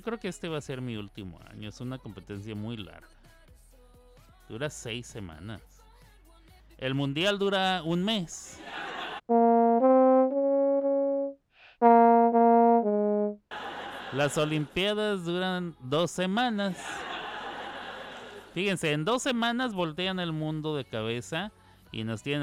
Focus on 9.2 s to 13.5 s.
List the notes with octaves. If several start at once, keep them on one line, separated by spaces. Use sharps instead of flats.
A#3
C4
C#4
C#4
A#3
A#3
G#3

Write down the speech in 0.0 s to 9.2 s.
creo que este va a ser mi último año. Es una competencia muy larga. Dura seis semanas. El mundial dura un mes.